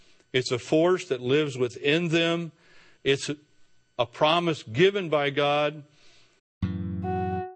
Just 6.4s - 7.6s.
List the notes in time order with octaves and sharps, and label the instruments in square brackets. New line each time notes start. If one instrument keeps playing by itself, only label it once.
[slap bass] F#2 A2 E3
[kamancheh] F#4